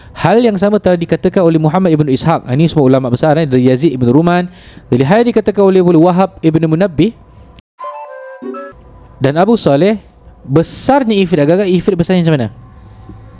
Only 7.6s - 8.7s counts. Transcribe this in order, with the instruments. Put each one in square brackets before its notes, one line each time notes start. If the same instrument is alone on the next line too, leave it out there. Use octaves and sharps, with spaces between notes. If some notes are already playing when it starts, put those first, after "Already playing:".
[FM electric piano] D5 F#5 B5 [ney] C6
[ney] A5
C5
[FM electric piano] B3 C#4 G4 [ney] F#4
[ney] C#5 [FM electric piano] E6